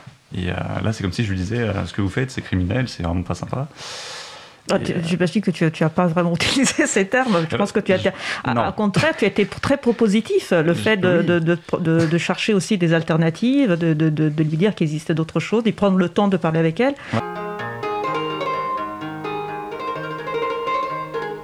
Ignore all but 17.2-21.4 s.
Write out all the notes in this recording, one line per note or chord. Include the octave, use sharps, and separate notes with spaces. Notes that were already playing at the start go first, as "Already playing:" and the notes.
Already playing: F3 G#4
G#3
A#2
G#2 G#4
D#3 C5
A#4
G3
C#5
C5
G#2
G#2
D#3
G3 G#4
G#2
G#2 A#4
C5
A#4
D#3 C5
A#4
C5
G#3 A#4
C5
A#4
G#2 C5
A#4
G#2 C5
C#5
C5
D#3
G#3 A#4
G#4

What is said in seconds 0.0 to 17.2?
et là, c'est comme si je lui disais ce que vous faites, c'est criminel, c'est vraiment pas sympa. Ah, J'imagine que tu n'as pas vraiment utilisé ces termes. Je pense que tu as. Au contraire, tu as été très propositif. Le fait de, de, de, chercher aussi des alternatives, de, lui dire qu'il existait d'autres choses, et prendre le temps de parler avec elle.